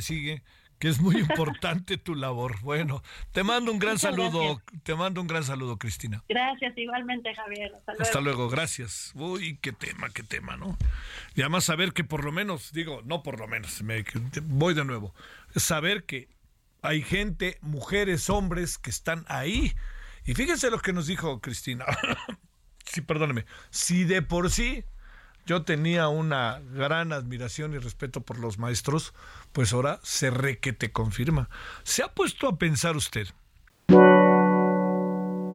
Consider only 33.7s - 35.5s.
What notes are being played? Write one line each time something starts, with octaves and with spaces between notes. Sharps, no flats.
F#3 D4 F#4 B4